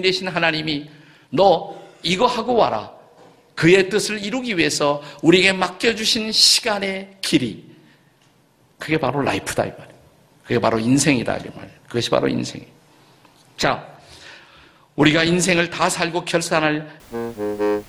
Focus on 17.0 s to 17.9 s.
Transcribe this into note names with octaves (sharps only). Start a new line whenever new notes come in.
A#2
G#2
G#2